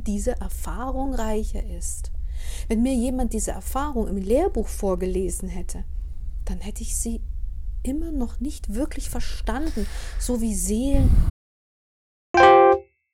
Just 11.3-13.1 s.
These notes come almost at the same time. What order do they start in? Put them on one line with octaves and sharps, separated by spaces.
F4 G5 C5 G4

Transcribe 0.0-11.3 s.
diese Erfahrung reicher ist. Wenn mir jemand diese Erfahrung im Lehrbuch vorgelesen hätte, dann hätte ich sie immer noch nicht wirklich verstanden, so wie Seelen